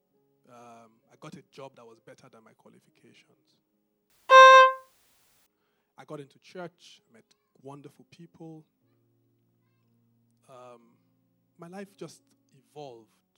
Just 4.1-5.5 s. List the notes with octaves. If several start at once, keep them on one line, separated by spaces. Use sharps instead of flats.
C5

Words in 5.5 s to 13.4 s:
I got into church, met wonderful people. Um, my life just evolved.